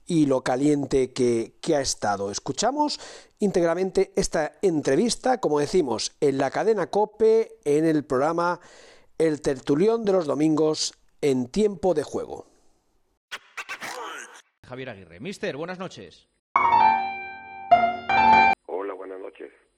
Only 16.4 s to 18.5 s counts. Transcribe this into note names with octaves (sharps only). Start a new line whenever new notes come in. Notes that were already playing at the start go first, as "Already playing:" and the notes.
C#6
A#5
A5
G5
F5
G5
A5
G5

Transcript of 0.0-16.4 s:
lo caliente que, ha estado. Escuchamos íntegramente esta entrevista, como decimos, en la cadena Cope, en el programa El Tertulión de los Domingos en tiempo de juego. Javier Aguirre. Mister, buenas noches.